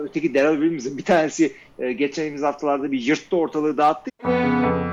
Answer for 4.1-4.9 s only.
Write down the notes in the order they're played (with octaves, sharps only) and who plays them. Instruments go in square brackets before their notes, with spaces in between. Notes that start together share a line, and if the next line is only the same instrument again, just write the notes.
[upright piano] F2 [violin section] B3
[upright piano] C#3
F2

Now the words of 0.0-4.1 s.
öteki Daryl Williams'ın bir tanesi e, geçtiğimiz haftalarda bir yırttı ortalığı dağıttı